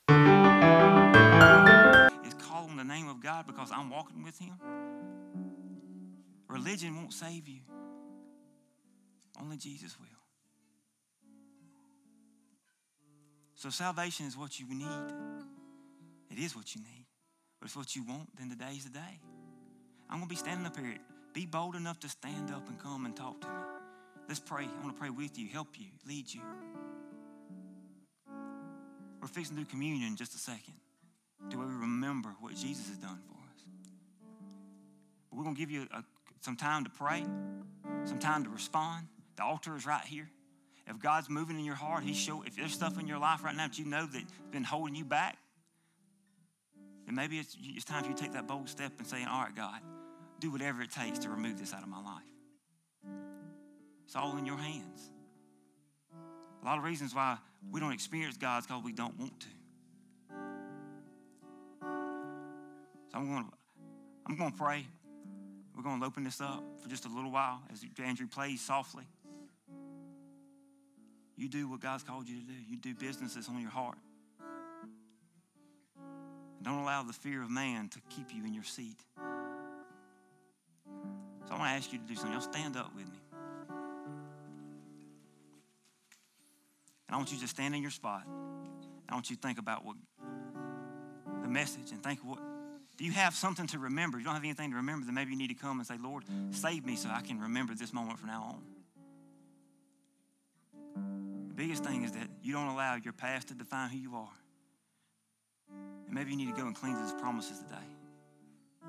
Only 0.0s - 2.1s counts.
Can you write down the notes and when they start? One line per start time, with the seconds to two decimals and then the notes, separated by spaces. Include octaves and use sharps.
0.08 D3
0.26 G3
0.44 D4
0.61 E3
0.79 G3
0.96 D4
1.14 A2 G6
1.32 E3
1.41 F6
1.49 G3
1.66 A3 A6
1.84 C4
1.93 G6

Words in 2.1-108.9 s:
is call on the name of God because I'm walking with Him? Religion won't save you, only Jesus will. So, salvation is what you need. It is what you need. But it's what you want, then today's the day. I'm going to be standing up here. Be bold enough to stand up and come and talk to me. Let's pray. I want to pray with you, help you, lead you. We're fixing to do communion in just a second. Do we remember what Jesus has done for us? We're going to give you a, some time to pray, some time to respond. The altar is right here. If God's moving in your heart, He's show. If there's stuff in your life right now that you know that's been holding you back, then maybe it's, it's time for you to take that bold step and say, "All right, God, do whatever it takes to remove this out of my life." It's all in your hands. A lot of reasons why we don't experience God is because we don't want to. So I'm going to, I'm going to pray. We're going to open this up for just a little while as Andrew plays softly. You do what God's called you to do. You do business that's on your heart. And don't allow the fear of man to keep you in your seat. So I want to ask you to do something. Y'all stand up with me. And I want you to stand in your spot. I want you to think about what the message and think what do you have something to remember? You don't have anything to remember, then maybe you need to come and say, Lord, save me so I can remember this moment from now on. The biggest thing is that you don't allow your past to define who you are. And maybe you need to go and cling to his promises today.